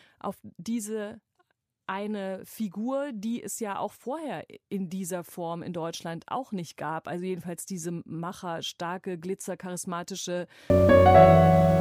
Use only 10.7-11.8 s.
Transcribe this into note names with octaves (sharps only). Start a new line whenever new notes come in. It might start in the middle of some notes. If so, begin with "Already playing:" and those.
Already playing: F#2 D5
F#2 C#5
F#5
E3 C#5 E5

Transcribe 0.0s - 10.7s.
auf diese eine Figur, die es ja auch vorher in dieser Form in Deutschland auch nicht gab. Also jedenfalls diese Macher, starke, glitzer, charismatische,